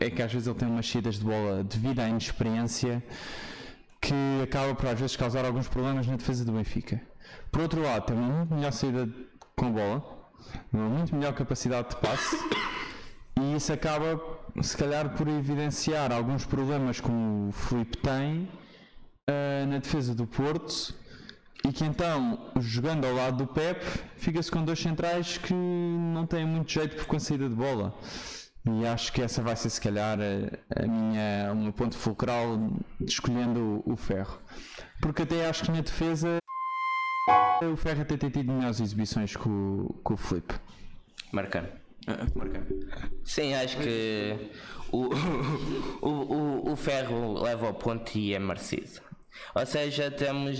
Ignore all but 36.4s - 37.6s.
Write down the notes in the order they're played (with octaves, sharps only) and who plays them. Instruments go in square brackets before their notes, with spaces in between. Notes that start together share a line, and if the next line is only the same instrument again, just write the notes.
[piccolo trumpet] C6
[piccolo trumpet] B4 [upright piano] F#5 G#5 C#6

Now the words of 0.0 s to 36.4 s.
é que às vezes ele tem umas saídas de bola devido à inexperiência que acaba por às vezes causar alguns problemas na defesa do Benfica. Por outro lado, tem uma muito melhor saída com bola, uma muito melhor capacidade de passe e isso acaba, se calhar, por evidenciar alguns problemas que o Filipe tem ah, na defesa do Porto e que então, jogando ao lado do Pep, fica-se com dois centrais que não têm muito jeito com a saída de bola. E acho que essa vai ser, se calhar, a, a minha, o meu ponto fulcral escolhendo o, Ferro. Porque até acho que na defesa